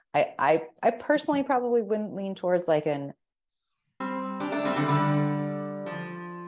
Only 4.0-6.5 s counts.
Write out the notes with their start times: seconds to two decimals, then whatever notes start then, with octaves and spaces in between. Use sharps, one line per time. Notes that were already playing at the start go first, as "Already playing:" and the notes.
Already playing: G3 C4
4.40 D4 G4
4.52 A3 D4
4.65 G3 C4
4.76 D3 G3
4.88 D3 G3
5.86 F3